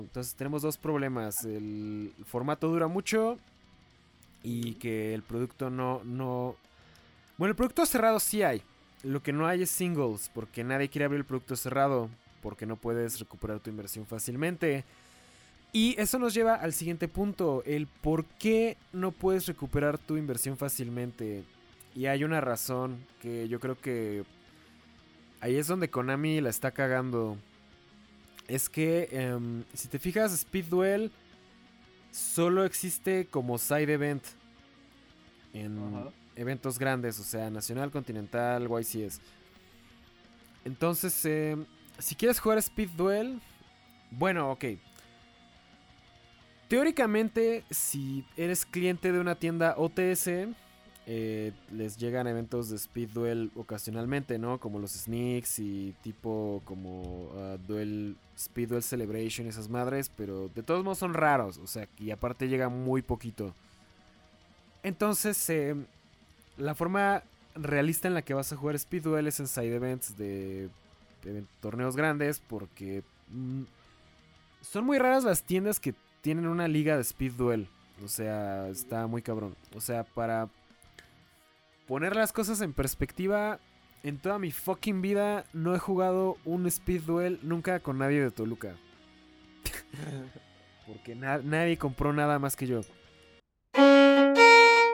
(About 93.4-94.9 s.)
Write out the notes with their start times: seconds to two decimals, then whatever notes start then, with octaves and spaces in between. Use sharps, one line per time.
93.75 C#4
94.36 A#4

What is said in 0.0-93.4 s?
Entonces tenemos dos problemas. El formato dura mucho y que el producto no, no... Bueno, el producto cerrado sí hay. Lo que no hay es singles, porque nadie quiere abrir el producto cerrado, porque no puedes recuperar tu inversión fácilmente. Y eso nos lleva al siguiente punto, el por qué no puedes recuperar tu inversión fácilmente. Y hay una razón que yo creo que ahí es donde Konami la está cagando. Es que em, si te fijas, Speed Duel solo existe como side event en eventos grandes, o sea, nacional, continental, YCS. Entonces, em, si quieres jugar Speed Duel, bueno, ok. Teóricamente, si eres cliente de una tienda OTS, eh, les llegan eventos de Speed Duel ocasionalmente, ¿no? Como los sneaks y tipo como uh, Duel, Speed Duel Celebration, esas madres, pero de todos modos son raros, o sea, y aparte llega muy poquito. Entonces, eh, la forma realista en la que vas a jugar Speed Duel es en side events de, torneos grandes, porque mm, son muy raras las tiendas que tienen una liga de Speed Duel. O sea, está muy cabrón. O sea, para poner las cosas en perspectiva, en toda mi fucking vida no he jugado un speed duel nunca con nadie de Toluca. Porque nadie compró nada más que yo.